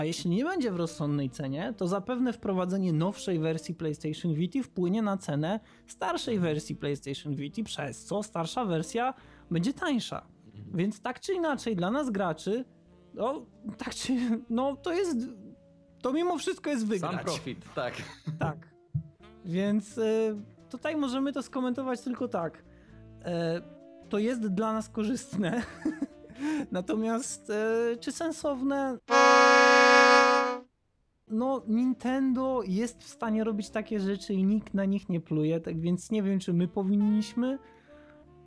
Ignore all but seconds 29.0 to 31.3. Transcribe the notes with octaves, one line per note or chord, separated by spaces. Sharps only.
B3 C#4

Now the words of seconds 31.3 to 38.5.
No, Nintendo jest w stanie robić takie rzeczy i nikt na nich nie pluje, tak więc nie wiem, czy my powinniśmy.